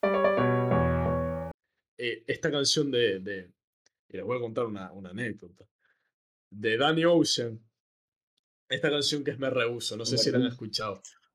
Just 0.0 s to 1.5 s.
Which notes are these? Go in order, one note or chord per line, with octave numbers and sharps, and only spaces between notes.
G3 D5
C#5
D5
B2 C#5
E2 C#5
E2 C#5